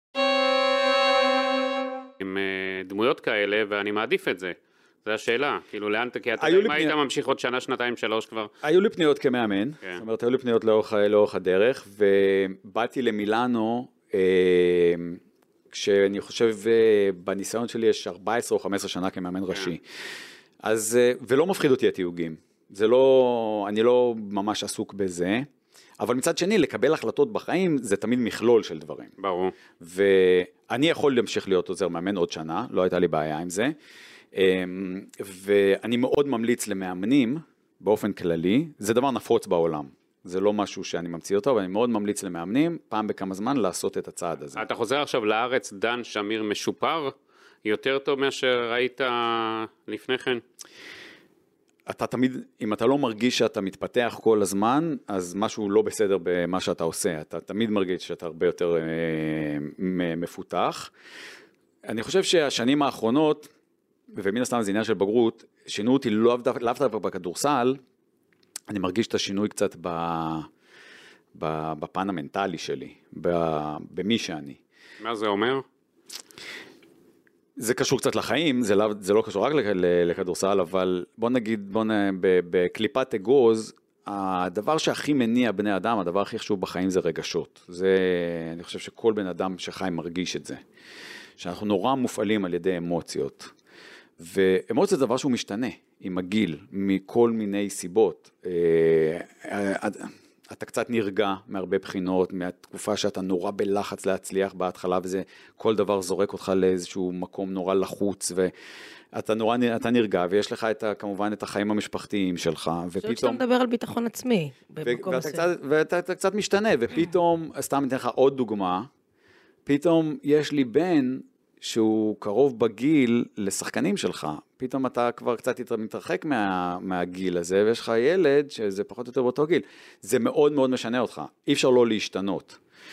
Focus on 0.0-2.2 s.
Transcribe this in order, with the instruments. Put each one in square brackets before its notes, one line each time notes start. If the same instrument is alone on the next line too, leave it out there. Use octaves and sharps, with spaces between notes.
[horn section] C4 [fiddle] C#5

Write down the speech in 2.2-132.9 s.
עם אה, דמויות כאלה, ואני מעדיף את זה. זו השאלה, כאילו לאן, אתה- כי אתה יודע, אם היית ממשיך עוד שנה, שנתיים, שלוש כבר, היו לי פניות כמאמן, כן. זאת אומרת, היו לי פניות לאורך, לאורך הדרך, ובאתי למילאנו, אה, כשאני חושב, אה, בניסיון שלי יש 14 או 15 שנה כמאמן ראשי. אז, אה, ולא מפחיד אותי התיוגים, זה לא, אני לא ממש עסוק בזה, אבל מצד שני, לקבל החלטות בחיים זה תמיד מכלול של דברים. ברור. ואני יכול להמשיך להיות עוזר מאמן עוד שנה, לא הייתה לי בעיה עם זה. אמ, ואני מאוד ממליץ למאמנים, באופן כללי, זה דבר נפוץ בעולם. זה לא משהו שאני ממציא אותו, אבל אני מאוד ממליץ למאמנים, פעם בכמה זמן, לעשות את הצעד הזה. אתה חוזר עכשיו לארץ, דן שמיר משופר, יותר טוב מאשר היית לפני כן? אתה תמיד, אם אתה לא מרגיש שאתה מתפתח כל הזמן, אז משהו לא בסדר במה שאתה עושה. אתה תמיד מרגיש שאתה הרבה יותר אה, מפותח. אני חושב שהשנים האחרונות, ומן הסתם זה עניין של בגרות, שינו אותי לאו דווקא לאו דווקא בכדורסל, אני מרגיש את השינוי קצת ב, ב, בפן המנטלי שלי, ב, במי שאני. מה זה אומר? זה קשור קצת לחיים, זה לא, זה לא קשור רק לכדורסל, אבל בוא נגיד, בוא נ... בקליפת אגוז, הדבר שהכי מניע בני אדם, הדבר הכי חשוב בחיים זה רגשות. זה, אני חושב שכל בן אדם שחי מרגיש את זה. שאנחנו נורא מופעלים על ידי אמוציות. ואמוציות זה דבר שהוא משתנה עם הגיל, מכל מיני סיבות. אתה קצת נרגע מהרבה בחינות, מהתקופה שאתה נורא בלחץ להצליח בהתחלה, וזה, כל דבר זורק אותך לאיזשהו מקום נורא לחוץ, ואתה נורא, אתה נרגע, ויש לך את, כמובן את החיים המשפחתיים שלך, אני חושבת שאתה ופתאום... מדבר על ביטחון עצמי, במקום ואתה. קצת, ואתה אתה קצת משתנה, ופתאום, סתם אתן לך עוד דוגמה, פתאום יש לי בן שהוא קרוב בגיל לשחקנים שלך, פתאום אתה כבר קצת מתרחק מה, מהגיל הזה, ויש לך ילד שזה פחות או יותר באותו גיל, זה מאוד מאוד משנה אותך, אי אפשר לא להשתנות.